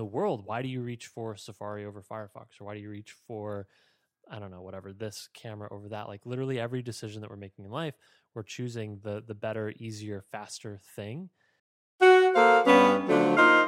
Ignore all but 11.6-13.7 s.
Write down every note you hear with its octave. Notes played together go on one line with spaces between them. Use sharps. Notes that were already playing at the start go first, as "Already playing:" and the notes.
F#4
A#3 A4 C5 F5
G2 B3 C#4
D3 F3 F#3 A3 D4
A#3 D#4 F4 C5 D#5 F5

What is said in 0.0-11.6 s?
world. Why do you reach for safari over firefox? Or why do you reach for I don't know, whatever, this camera over that. Like literally every decision that we're making in life, we're choosing the the better, easier, faster thing.